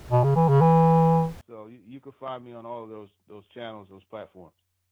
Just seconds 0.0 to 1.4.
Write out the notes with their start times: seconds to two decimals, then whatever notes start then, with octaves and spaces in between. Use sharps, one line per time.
0.11 B2
0.24 C#3
0.36 E3
0.49 C#3
0.61 E3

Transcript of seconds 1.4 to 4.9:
So you, you can find me on all of those those channels, those platforms.